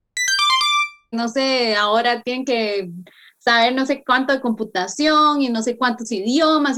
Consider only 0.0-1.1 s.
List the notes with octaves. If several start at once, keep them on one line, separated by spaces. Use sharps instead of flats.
B6
G6
D6
C6
D6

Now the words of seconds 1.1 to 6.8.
no sé, ahora tiene que saber no sé cuánto de computación y no sé cuántos idiomas.